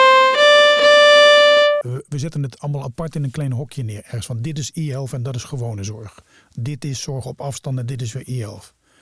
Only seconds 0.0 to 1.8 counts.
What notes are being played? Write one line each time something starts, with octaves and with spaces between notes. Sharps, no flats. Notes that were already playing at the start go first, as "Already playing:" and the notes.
Already playing: C5
D5
D5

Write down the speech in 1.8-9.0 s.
Uh, we zetten het allemaal apart in een klein hokje neer. Ergens van dit is e-health en dat is gewone zorg. Dit is zorg op afstand en dit is weer e-health.